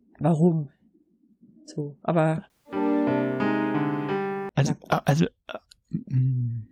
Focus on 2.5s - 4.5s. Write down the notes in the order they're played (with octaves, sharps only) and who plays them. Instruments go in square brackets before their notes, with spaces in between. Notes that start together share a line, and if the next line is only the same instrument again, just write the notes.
[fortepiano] G3 [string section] A#3 D4
[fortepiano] C3
[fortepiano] G#3 [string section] C4 D#4
[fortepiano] D3
G3